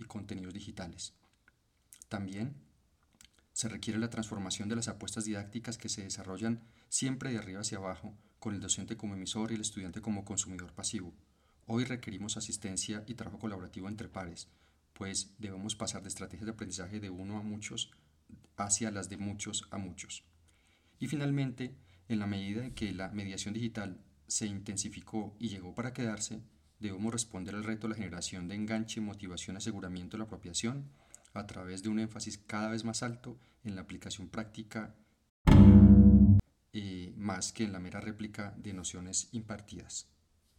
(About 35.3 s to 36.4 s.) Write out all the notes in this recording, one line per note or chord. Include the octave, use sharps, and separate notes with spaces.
C#2 G2